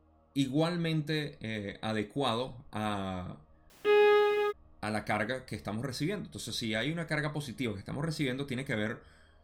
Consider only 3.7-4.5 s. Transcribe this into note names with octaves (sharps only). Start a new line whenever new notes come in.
G#4